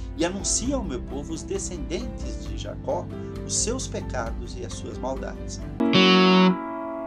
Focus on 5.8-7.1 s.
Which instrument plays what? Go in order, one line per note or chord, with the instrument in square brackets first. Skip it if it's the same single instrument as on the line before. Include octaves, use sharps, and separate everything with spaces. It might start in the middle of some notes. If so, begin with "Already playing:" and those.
Already playing: [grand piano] A#3 C#4 E4
[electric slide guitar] F#3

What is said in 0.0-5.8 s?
e anuncie ao meu povo, os descendentes de Jacó, os seus pecados e as suas maldades.